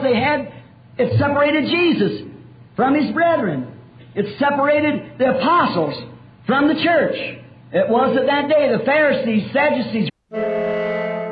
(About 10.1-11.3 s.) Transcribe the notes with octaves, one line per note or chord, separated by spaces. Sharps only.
F3 G#3 A3